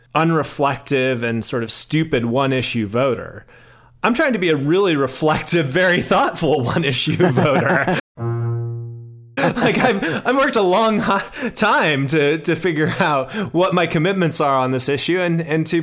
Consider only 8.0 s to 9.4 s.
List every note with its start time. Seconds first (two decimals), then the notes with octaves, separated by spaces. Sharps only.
8.17 A#2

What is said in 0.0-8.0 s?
unreflective and sort of stupid one issue voter I'm trying to be a really reflective, very thoughtful one issue voter.